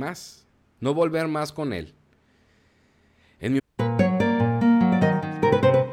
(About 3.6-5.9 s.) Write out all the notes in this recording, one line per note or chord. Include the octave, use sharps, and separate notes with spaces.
A#2 B4
F#3 C#5
A#3 D5
A#2
A#3
F#3
D5
D#3 D#5
D#3
C3 A#4
B4
C3 C5
B4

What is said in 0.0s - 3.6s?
más, no volver más con él. En mi